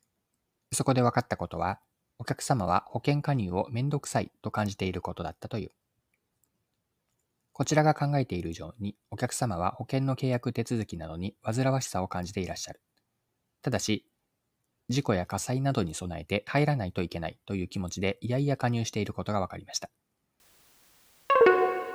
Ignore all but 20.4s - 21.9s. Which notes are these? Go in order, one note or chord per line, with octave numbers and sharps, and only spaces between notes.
C#5
C5
A#4
F#4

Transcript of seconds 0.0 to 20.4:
そこで分かったことは、お客様は保険加入をめんどくさいと感じていることだったという。こちらが考えている以上に、お客様は保険の契約手続きなどに煩わしさを感じていらっしゃる。ただし、事故や火災などに備えて入らないといけないという気持ちでいやいや加入していることが分かりました。